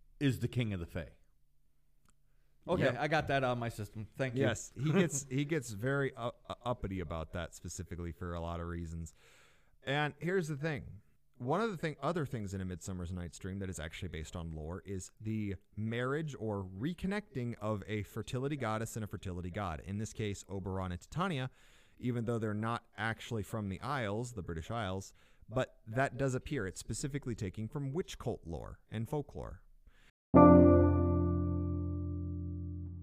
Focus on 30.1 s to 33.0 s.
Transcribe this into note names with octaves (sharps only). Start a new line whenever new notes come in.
F2 C3 F3 D4 D6